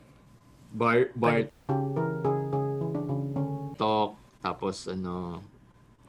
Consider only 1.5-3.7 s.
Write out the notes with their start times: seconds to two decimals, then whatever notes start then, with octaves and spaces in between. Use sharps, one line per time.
1.69 C#3 G4
1.96 E3 A#4
2.24 C#3 G#4
2.53 C#3 G#4
2.81 E3
2.95 D4
3.09 C#3
3.36 D3 C#4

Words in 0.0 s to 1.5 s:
Bar, bar Pwede.